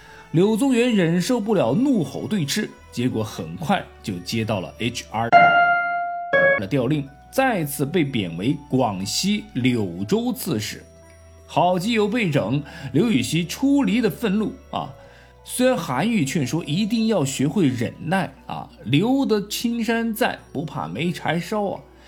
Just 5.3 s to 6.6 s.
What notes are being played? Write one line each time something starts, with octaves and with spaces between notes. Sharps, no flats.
F5
C#5